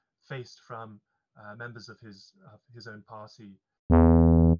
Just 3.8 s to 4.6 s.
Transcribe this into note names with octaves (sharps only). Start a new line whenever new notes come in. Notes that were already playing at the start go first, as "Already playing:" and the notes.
E2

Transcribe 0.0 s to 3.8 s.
faced from uh, members of his of his own party